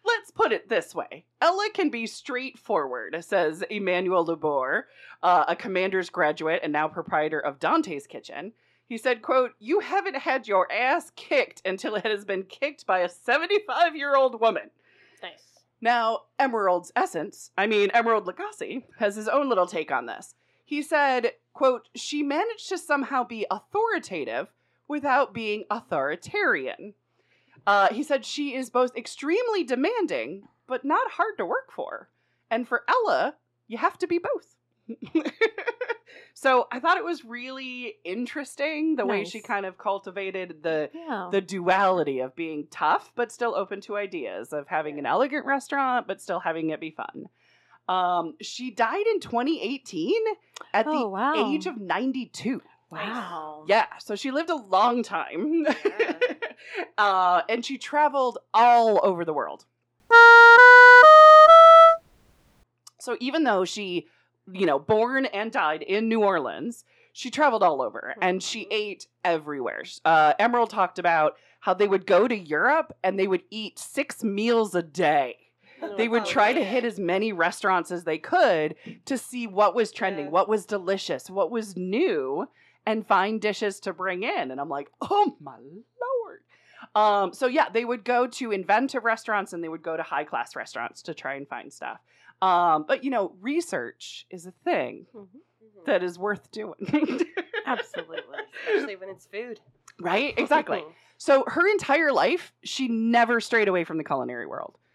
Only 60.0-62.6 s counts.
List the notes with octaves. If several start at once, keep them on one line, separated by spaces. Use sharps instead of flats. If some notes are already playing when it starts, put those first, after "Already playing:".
A#4
B4
D#5
E5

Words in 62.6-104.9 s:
So even though she, you know, born and died in New Orleans, she traveled all over and she ate everywhere. Uh, Emeril talked about how they would go to Europe and they would eat six meals a day. They would Oh, try to hit as many restaurants as they could to see what was trending, Yeah. what was delicious, what was new, and find dishes to bring in. And I'm like, oh my lord. Um, so yeah, they would go to inventive restaurants and they would go to high class restaurants to try and find stuff. Um, but you know, research is a thing Mhm. that is worth doing. Absolutely. Especially when it's food. right? Exactly. So her entire life, she never strayed away from the culinary world.